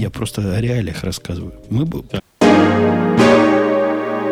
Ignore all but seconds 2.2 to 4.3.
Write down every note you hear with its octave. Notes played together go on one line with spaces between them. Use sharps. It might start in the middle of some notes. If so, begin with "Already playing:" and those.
G2 F3 A#3 D#4 G#4
A#2 G#3 D#4 G4 C#5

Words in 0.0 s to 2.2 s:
я просто о реалиях рассказываю. Мы бы так.